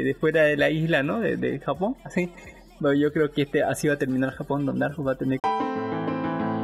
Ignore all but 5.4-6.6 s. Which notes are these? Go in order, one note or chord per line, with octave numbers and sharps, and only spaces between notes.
A3 G5 B5
C4
A2
E3
C4
E3
A2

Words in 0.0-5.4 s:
de fuera de la isla, ¿no? De, de Japón, así. Bueno, yo creo que este así va a terminar Japón, donde Darjo va a tener